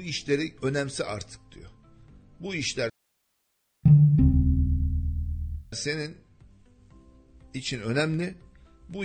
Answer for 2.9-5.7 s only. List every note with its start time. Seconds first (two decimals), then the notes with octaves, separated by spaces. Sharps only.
3.85 D3 D#3
4.18 D#1 C#2 C4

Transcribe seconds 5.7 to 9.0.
senin için önemli. Bu